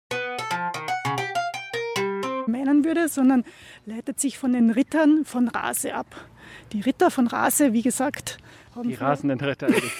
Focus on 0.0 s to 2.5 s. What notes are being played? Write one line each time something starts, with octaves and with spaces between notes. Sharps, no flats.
B3
A4
F3
D#3
F#5
C#3
G4
F5
G5
A#4
G3
C4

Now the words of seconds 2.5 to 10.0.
meinen würde, sondern leitet sich von den Rittern von Rase ab. Die Ritter von Rase, wie gesagt, die rasenden Ritter.